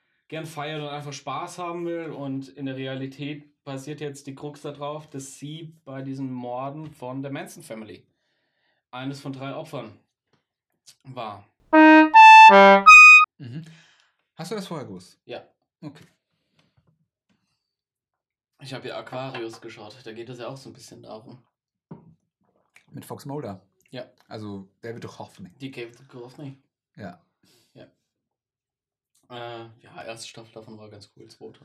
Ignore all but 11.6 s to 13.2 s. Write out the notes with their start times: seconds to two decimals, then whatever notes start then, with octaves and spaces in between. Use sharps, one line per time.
11.73 D#4
12.15 A5
12.50 G3
12.87 D#6